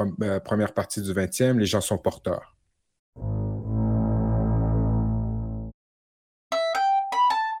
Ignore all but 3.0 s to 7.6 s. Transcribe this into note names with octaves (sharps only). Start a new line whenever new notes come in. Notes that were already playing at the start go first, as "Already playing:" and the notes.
G#1
A1
E5
G5
B5
A5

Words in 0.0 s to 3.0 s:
euh, première partie du 20e, les gens sont porteurs.